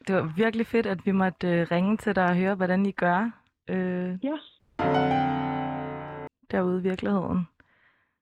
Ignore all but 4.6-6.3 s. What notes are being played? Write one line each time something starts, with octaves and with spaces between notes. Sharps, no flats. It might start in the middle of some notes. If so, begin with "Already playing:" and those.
F2 D3 F#3 F5
F#5
G5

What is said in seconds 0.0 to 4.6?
Det var virkelig fedt, at vi måtte øh, ringe til dig og høre, hvordan I gør øh, Ja.